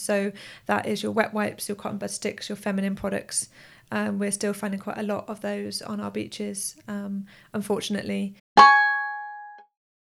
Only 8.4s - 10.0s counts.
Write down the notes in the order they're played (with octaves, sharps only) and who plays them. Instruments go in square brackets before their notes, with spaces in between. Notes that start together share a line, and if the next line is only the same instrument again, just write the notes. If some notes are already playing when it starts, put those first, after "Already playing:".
[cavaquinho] G#5 C#6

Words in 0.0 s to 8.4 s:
So that is your wet wipes, your cotton bud sticks, your feminine products. Um, we're still finding quite a lot of those on our beaches, um, unfortunately.